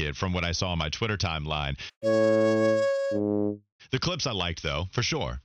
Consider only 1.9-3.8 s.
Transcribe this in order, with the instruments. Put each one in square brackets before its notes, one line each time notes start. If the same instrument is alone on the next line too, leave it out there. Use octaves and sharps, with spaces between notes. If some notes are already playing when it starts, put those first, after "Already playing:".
[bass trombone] A2 [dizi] C#5
[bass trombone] G#2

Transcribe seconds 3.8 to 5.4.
The clips I liked though, for sure.